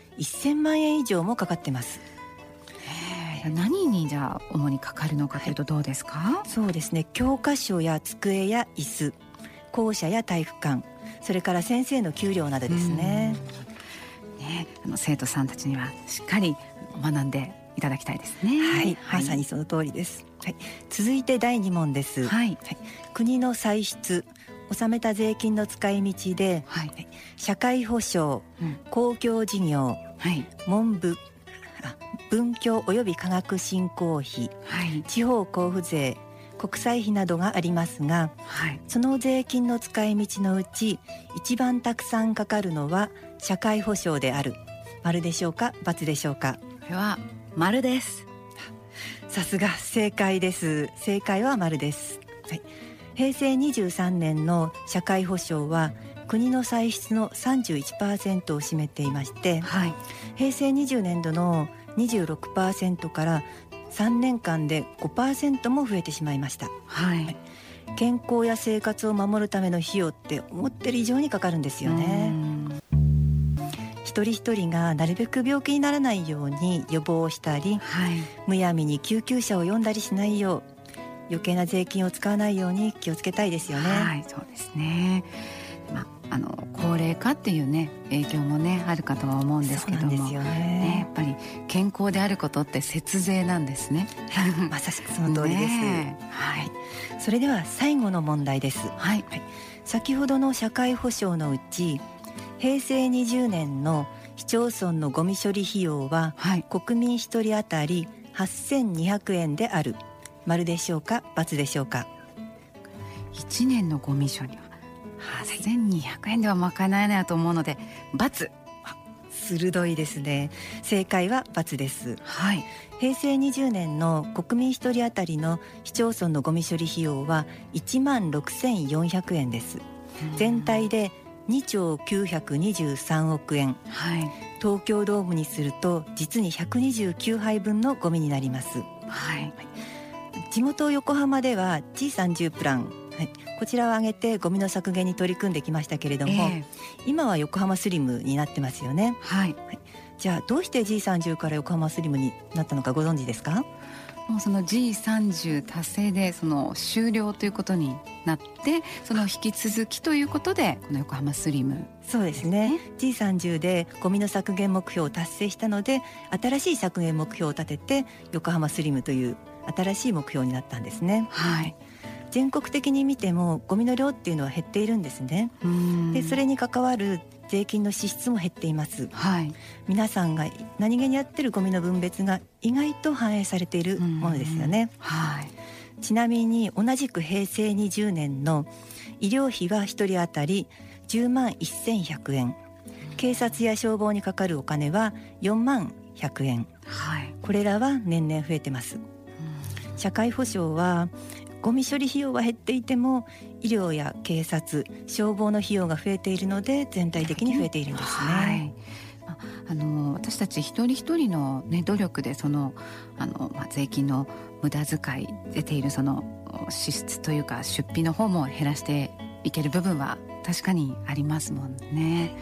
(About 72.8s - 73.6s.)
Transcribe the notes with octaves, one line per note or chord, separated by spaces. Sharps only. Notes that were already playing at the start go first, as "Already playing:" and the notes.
D2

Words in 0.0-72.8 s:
1000万円以上もかかってます。何にじゃあ主にかかるのかというとどうですか、はい、そうですね。教科書や机や椅子校舎や体育館それから先生の給料などですね。ねあの生徒さんたちにはしっかり学んでいただきたいですね。はい、はい、まさにその通りです。はい、続いて第2問です。はい、はい、国の歳出納めた税金の使い道で、はい、社会保障、うん、公共事業、はい、文部文教及び科学振興費、はい、地方交付税国際費などがありますが、はい、その税金の使い道のうち一番たくさんかかるのは社会保障である。丸でしょうか×でしょうか？これは丸です。さすが正解です。正解は丸です、はい、平成23年の社会保障は 国の歳出の31%を占めていまして、はい、平成20年度の26%から 3年間で5%も増えてしまいました、はい、健康や生活を守るための費用って思ってる以上にかかるんですよね。